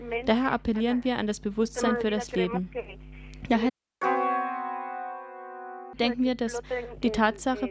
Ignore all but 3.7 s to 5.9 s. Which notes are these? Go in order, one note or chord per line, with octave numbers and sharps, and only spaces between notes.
B3 C4 F#4 C#5